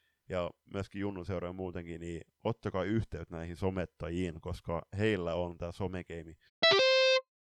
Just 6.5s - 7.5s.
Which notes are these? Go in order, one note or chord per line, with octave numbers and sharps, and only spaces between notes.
E5
G4
C5